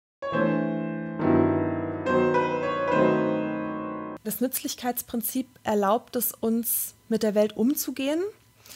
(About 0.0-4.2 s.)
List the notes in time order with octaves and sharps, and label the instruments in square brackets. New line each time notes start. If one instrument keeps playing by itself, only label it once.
[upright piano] C#5
[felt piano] E3 A3 D4 [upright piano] C5
[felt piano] G2 D#3 F#3 B3 E4
[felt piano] D#3 F#3 B3 [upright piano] C5
[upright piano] B4
C#5
B4
[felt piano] D#3 F#3 A3 C4 D#4 [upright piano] C5